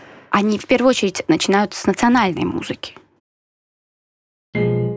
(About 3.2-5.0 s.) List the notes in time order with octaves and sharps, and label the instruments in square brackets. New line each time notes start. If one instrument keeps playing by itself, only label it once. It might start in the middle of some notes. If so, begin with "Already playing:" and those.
[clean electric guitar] B1 F3 [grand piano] G#3 C7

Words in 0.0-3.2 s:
они в первую очередь начинают с национальной музыки.